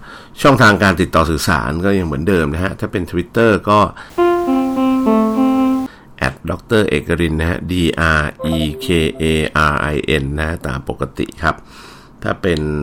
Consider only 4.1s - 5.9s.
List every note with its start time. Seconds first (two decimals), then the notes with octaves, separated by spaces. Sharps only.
4.18 F4
4.48 C4
4.77 C4
5.06 A3
5.36 C4